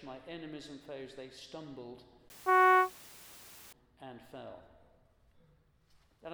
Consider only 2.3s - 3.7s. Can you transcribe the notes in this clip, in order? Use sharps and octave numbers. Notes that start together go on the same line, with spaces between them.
F#4